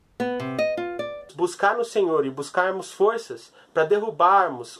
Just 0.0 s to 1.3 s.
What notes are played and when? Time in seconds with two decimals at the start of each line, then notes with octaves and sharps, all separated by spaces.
0.20 B3
0.40 C3
0.59 D#5
0.77 F4
0.99 D5